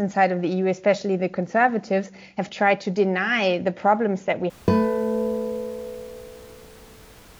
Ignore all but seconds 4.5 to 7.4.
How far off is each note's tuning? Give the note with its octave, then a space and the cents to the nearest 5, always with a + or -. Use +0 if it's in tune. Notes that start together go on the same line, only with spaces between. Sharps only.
A3 +0 B4 +15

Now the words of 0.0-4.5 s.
inside of the EU, especially the conservatives, have tried to deny the problems that we